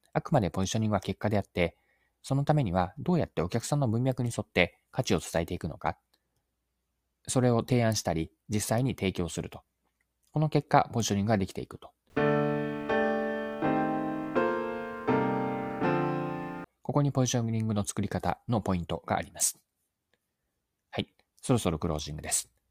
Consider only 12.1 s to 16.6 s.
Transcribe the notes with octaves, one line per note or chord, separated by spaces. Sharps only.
D3 A3 D4
A3 D4 G4
D#3 A3 C4 G4
A#3 F4 A4 C5
C3 G3 A#3 D#4 A4
D3 F3 C4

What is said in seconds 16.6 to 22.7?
ここにポジショニングの作り方のポイントがあります。はい。そろそろクロージングです。